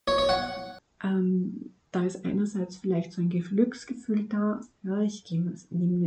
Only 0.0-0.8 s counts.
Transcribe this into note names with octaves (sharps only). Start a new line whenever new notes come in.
C#5
C#5
F#5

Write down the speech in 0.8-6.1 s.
ähm, da ist einerseits vielleicht so ein Glücksgefühl da. Ja, ich nehme